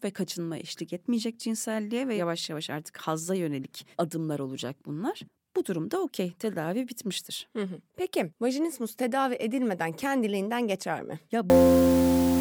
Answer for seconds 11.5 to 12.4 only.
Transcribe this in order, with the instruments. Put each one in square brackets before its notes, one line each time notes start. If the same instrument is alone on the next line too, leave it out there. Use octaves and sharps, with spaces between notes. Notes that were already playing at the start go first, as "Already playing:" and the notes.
Already playing: [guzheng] F2 F3